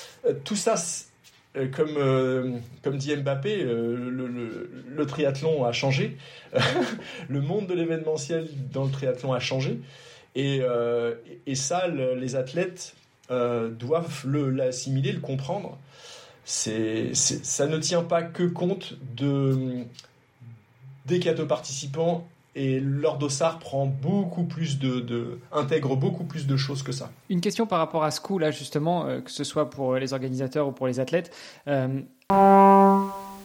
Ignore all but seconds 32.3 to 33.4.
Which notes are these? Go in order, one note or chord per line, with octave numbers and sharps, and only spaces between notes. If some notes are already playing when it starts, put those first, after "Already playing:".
Already playing: G3